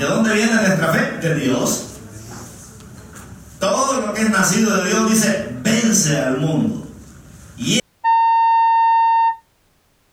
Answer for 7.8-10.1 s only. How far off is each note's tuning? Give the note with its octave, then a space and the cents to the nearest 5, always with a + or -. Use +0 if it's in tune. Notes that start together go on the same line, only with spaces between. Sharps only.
A#5 -35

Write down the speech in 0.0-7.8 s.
dónde viene nuestra fe? De Dios. Todo lo que es nacido de Dios dice, vence al mundo. Y